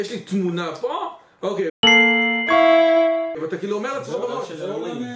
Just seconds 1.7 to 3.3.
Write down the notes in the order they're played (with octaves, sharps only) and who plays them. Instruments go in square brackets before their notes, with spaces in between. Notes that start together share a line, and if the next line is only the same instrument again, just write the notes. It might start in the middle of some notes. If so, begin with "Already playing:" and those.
[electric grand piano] A#3 A4 [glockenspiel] C7 F#7
[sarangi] E4 [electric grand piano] F5 C#6 G#6